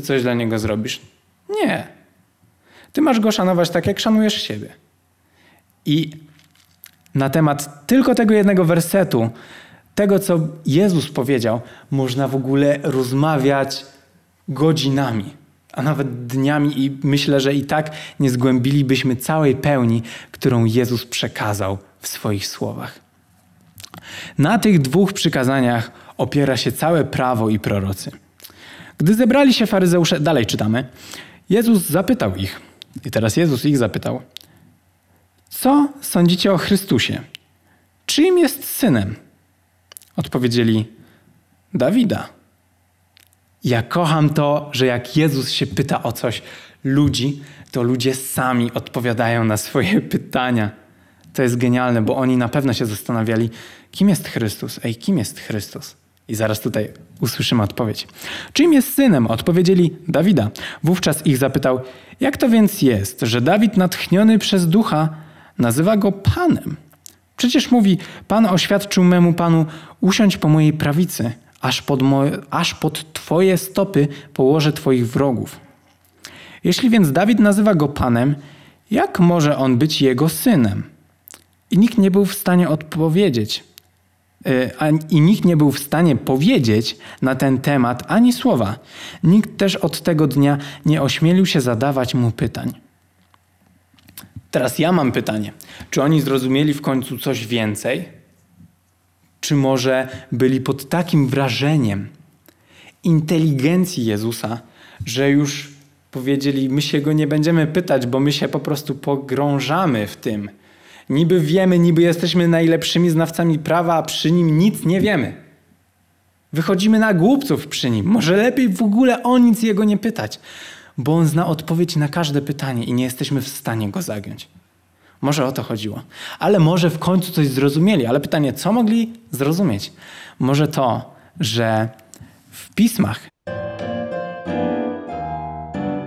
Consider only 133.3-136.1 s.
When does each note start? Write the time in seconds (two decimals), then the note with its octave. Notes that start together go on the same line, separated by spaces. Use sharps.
133.47 D2 A2 C5 D5
133.79 A#3 C5 D5
134.11 C5 D5 F5
134.45 A#3 B3 D4 E4 G#4
135.07 D#2 E5 F5 G#5
135.74 C#3 F#3 G3 B3 D4 A5